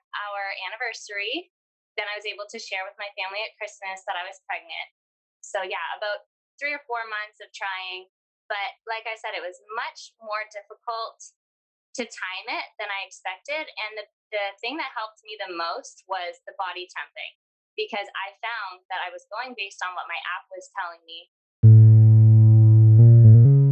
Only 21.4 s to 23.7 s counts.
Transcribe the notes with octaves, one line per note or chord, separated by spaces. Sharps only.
A2
A#2
A2
A#2
C#3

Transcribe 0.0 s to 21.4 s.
our anniversary. Then I was able to share with my family at Christmas that I was pregnant. So, yeah, about three or four months of trying, But like I said, it was much more difficult to time it than I expected. And the, the thing that helped me the most was the body temping because I found that I was going based on what my app was telling me.